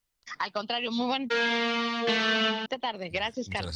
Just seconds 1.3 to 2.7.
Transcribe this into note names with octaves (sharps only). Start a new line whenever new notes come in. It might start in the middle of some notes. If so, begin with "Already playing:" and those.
Already playing: A#3
A3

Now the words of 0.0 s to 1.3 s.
Al contrario, muy buena